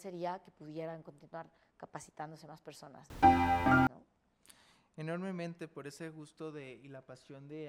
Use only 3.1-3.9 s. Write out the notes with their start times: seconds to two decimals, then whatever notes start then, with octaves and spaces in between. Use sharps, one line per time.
3.23 F2 G5
3.66 C3
3.71 F6